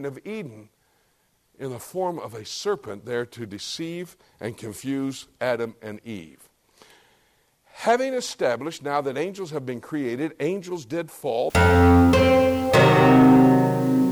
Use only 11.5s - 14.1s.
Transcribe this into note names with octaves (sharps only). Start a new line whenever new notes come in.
F2
C4
C3 D#3 F#3